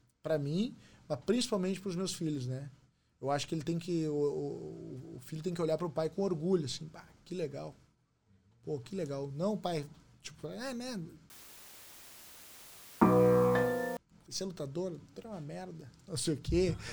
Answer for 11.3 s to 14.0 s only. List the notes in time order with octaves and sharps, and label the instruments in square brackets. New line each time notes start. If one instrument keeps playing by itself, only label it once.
[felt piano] B1 D6 [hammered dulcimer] B3
[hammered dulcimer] F3 A#4 [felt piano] A6